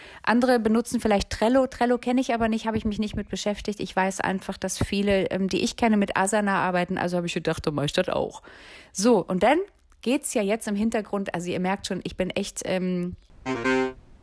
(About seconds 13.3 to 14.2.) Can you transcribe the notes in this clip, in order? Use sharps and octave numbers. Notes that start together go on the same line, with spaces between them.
C3
A#2
C3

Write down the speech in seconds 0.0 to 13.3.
Andere benutzen vielleicht Trello. Trello kenne ich aber nicht, habe ich mich nicht mit beschäftigt. Ich weiß einfach, dass viele, ähm, die ich kenne, mit Asana arbeiten. Also habe ich gedacht, dann mache ich das auch. So, und dann geht's ja jetzt im Hintergrund, also ihr merkt schon, ich bin echt ähm,